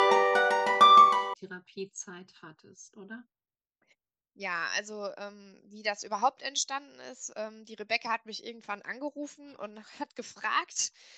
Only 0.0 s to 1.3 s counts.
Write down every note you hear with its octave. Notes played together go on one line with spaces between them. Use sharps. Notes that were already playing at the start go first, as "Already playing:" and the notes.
Already playing: G4 B4 D5
A#5
F#5
A#5
B5
D6
C#6
B5